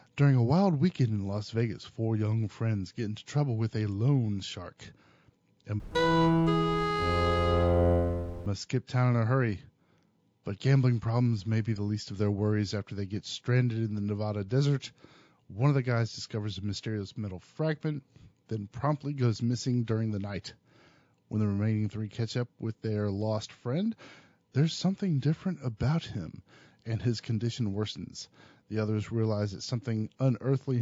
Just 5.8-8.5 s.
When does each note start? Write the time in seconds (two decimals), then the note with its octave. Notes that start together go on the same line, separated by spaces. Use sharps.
5.95 E3 B4
6.48 G#4
7.02 F2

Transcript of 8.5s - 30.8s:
must skip town in a hurry. But gambling problems may be the least of their worries after they get stranded in the Nevada desert. One of the guys discovers a mysterious metal fragment, then promptly goes missing during the night. When the remaining three catch up with their lost friend, there's something different about him, and his condition worsens. The others realize that something unearthly